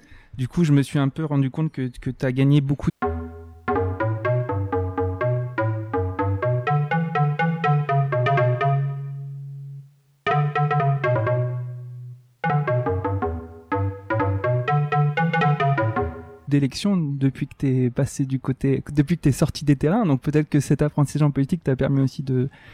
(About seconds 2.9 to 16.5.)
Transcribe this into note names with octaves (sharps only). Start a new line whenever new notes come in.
E2
E2
F#2
A2
B2
G2
F#2
F#2
B2
A2
F#2
G2
B2
D3
E3
D3
E3
D3
C#3
B2
C#3
B2
C#3
C#3
D3
D3
D3
C#3
B2
A2
B2
E3
D3
B2
F#2
G2
E2
G2
A2
G2
B2
D3
D3
E3
E3
D3
C#3
A2
E2